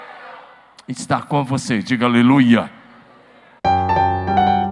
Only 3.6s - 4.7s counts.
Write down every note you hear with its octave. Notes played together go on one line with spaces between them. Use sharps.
F#2 G5
A5
F#2 G5
G3 G5
F#5
G5